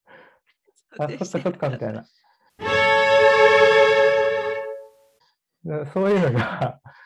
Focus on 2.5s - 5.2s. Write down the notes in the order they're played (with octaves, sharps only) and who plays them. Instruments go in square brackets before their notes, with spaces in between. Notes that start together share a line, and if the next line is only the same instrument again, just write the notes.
[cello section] A4 C#5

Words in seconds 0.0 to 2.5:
あ、そっかそっか、みたいな。